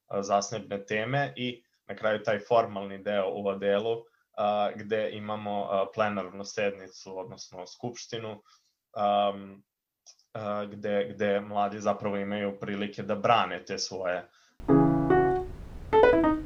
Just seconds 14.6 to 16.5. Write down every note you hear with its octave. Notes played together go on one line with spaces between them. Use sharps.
C#3 E3 G#4
F#4
A4
B4
E4
D#4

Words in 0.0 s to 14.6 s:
zasnebne teme i na kraju taj formalni deo u odelu gde imamo plenarnu sednicu, odnosno skupštinu, gde, gde mladi zapravo imaju prilike da brane te svoje